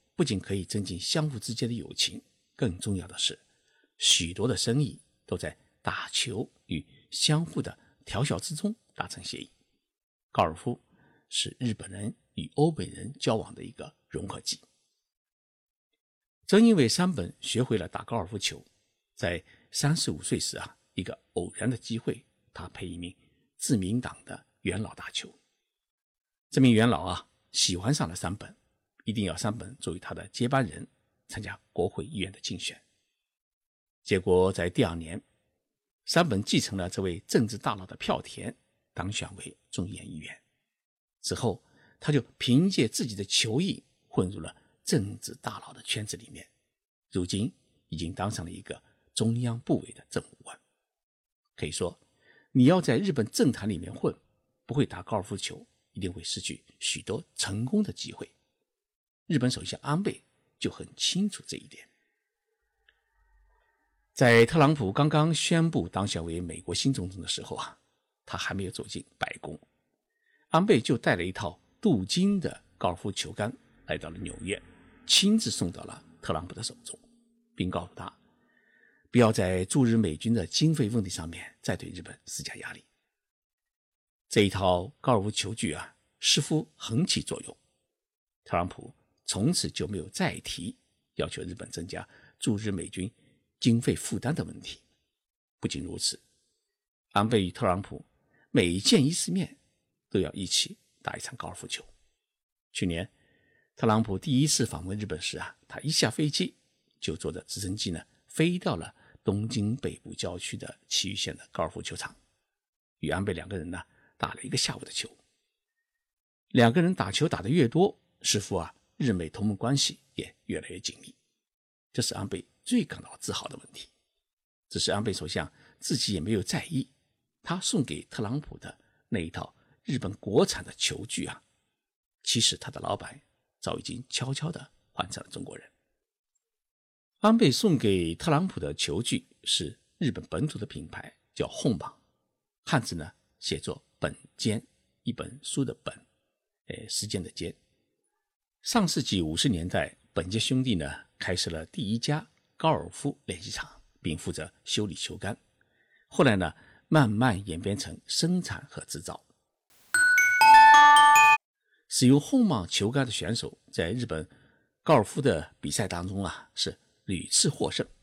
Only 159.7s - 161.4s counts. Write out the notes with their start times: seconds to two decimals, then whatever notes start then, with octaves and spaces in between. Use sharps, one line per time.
159.94 F#6
160.18 C#7
160.41 A5
160.54 A6
160.74 D6
160.96 G7
161.16 D#7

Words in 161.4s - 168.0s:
使用红蟒球杆的选手在日本高尔夫的比赛当中啊，是屡次获胜，